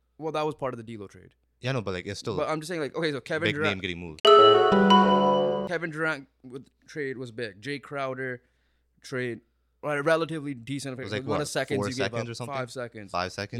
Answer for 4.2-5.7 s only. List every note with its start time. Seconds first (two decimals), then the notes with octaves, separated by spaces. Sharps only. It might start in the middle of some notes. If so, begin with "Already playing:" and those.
4.25 A3 G#4 E6
4.38 A2
4.54 F#4
4.72 G3 B4
4.90 F#4 B5
5.03 D2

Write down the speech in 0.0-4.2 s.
well that was part of the D'Lo trade Yeah, no, but like it's still but I'm just saying like okay so Kevin big Durant name getting moved.